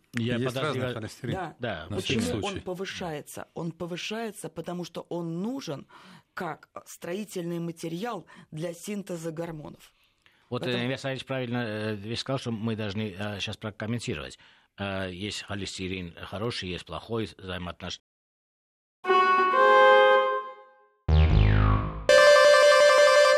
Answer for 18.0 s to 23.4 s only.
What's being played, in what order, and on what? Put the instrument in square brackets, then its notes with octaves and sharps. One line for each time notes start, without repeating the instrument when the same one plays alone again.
[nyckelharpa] F#4
G#4 C5
[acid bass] D#2
G#1
[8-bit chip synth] C5 D5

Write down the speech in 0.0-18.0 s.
Я есть разный холестерин. Да, да. Почему он повышается? Он повышается, потому что он нужен как строительный материал для синтеза гормонов. Вот Поэтому... Илья Савич правильно э, весь сказал, что мы должны сейчас прокомментировать. Э, есть холестерин хороший, есть плохой, взаимоотнош...